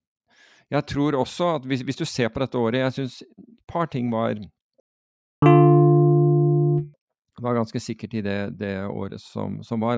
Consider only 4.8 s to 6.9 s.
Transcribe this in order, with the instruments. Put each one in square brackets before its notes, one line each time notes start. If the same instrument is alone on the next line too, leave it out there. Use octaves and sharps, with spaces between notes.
[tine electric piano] D3 F4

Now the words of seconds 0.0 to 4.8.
jeg tror også at hvis, hvis, du ser på dette året Jeg syns et par ting var,